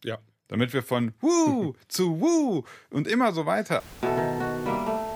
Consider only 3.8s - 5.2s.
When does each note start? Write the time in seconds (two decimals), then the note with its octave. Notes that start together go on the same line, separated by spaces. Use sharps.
4.03 B2 E3 A4
4.17 D#3
4.40 F#4
4.66 G3 A#3 E5
4.86 A3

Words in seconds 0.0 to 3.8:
Ja. Damit wir von Woo zu Woo und immer so weiter.